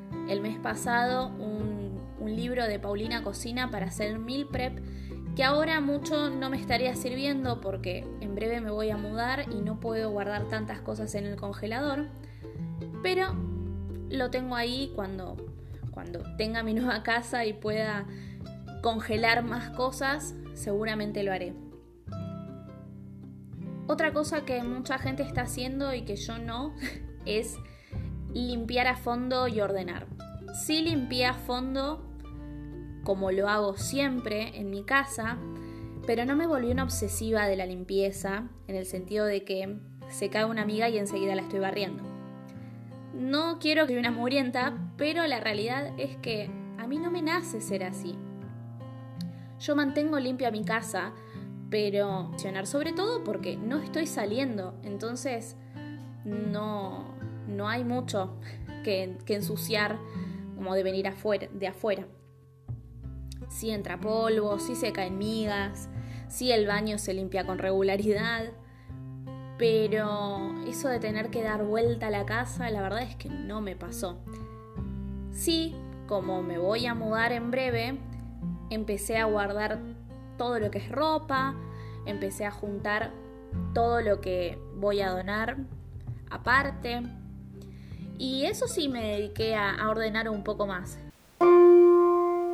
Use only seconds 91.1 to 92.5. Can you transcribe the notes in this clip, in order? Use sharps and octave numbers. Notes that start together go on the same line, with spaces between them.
F4 D6